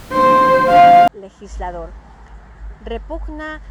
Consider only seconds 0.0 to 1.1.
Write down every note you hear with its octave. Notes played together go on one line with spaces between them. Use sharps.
C5
F5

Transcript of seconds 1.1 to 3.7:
legislador. Repugna